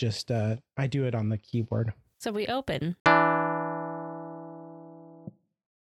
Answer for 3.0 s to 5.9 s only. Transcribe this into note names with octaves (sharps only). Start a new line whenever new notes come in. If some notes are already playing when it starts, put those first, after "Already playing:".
E3 D4